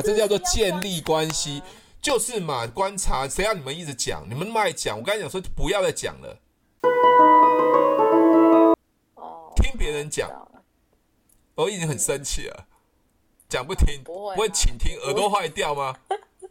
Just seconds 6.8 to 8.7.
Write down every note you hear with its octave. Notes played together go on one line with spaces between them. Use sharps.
B4
B5
D#4
D#6
C5
C#5
A4
E4
E5
D#6